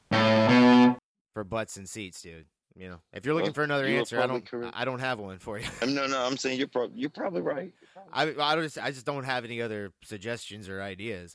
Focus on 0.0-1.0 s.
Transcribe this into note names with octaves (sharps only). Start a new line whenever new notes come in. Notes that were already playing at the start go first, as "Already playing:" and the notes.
A2
B2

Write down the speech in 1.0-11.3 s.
for butts and seats, dude. You know, if you're looking Well, for another answer, I don't. correct. I don't have one for you. Um, no no i'm saying you're, prob- you're probably right I, I don't. Just, I just don't have any other suggestions or ideas.